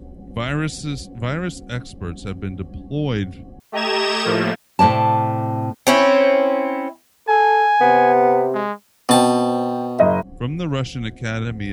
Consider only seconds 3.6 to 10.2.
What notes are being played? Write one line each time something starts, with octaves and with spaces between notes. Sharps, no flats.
A3 G4 D#5 A#5 G#6 E7
A2 F3 A3 A#3
A2 C3 D5 A5
C4 C#4 E4
A4 G#5
C3 B3
G#3
B2 C4 C5 G5 A5
F#1 D#5 E5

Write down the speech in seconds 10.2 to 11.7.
from the Russian Academy